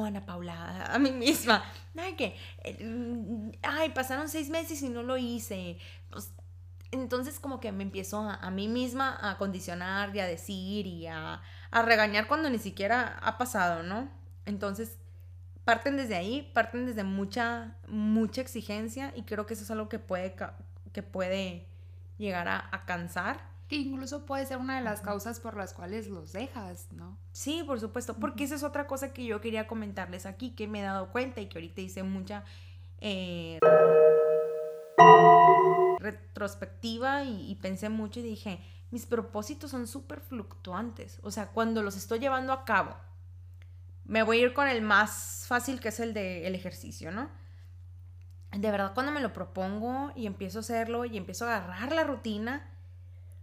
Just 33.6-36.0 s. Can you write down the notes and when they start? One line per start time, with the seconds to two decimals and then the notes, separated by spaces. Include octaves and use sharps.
33.62 A#4 C#5 D#5
34.98 F4 A4 F5 B5 C6
35.47 F#4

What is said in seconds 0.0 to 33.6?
Ana Paula, a mí misma, nada de que, eh, mm, ay, pasaron seis meses y no lo hice. Pues, entonces como que me empiezo a, a mí misma a condicionar y a decir y a, a regañar cuando ni siquiera ha pasado, ¿no? Entonces parten desde ahí, parten desde mucha, mucha exigencia y creo que eso es algo que puede, que puede llegar a, a cansar. Que incluso puede ser una de las causas por las cuales los dejas, ¿no? Sí, por supuesto, porque esa es otra cosa que yo quería comentarles aquí, que me he dado cuenta y que ahorita hice mucha eh,